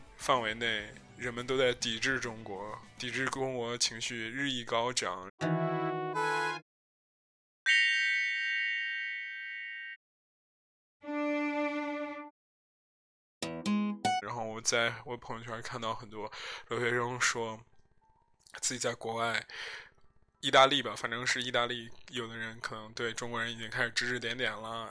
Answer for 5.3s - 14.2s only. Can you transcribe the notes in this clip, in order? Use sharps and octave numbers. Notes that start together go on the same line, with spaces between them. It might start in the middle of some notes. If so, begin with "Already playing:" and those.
D#3 E3 E4 F#4
F4 A4 B4 G#5
G6 A#6 B6 C#7 F7 G7
D4
E2
G#3
F#5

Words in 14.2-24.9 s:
然后我在我朋友圈看到很多留学生说，自己在国外。意大利吧，反正是意大利，有的人可能对中国人已经开始指指点点了。